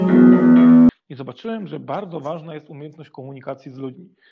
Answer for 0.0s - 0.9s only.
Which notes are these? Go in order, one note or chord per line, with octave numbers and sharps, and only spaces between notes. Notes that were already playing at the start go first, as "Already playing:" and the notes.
Already playing: F#3 G#3
E2
E2
E2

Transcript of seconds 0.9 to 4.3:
I zobaczyłem, że bardzo ważna jest umiejętność komunikacji z ludźmi.